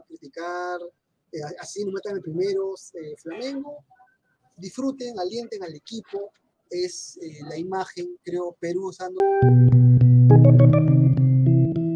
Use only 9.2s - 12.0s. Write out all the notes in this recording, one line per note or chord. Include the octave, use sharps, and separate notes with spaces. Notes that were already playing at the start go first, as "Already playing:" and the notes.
Already playing: G4
B2
B2
B2
D#3 G#4
C#5
D#3 C#5
D5
C3
C3
E3
E3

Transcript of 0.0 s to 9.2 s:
criticar. Eh, así nos matan el primero. Eh, Flamengo, disfruten, alienten al equipo. Es eh, la imagen, creo, Perú usando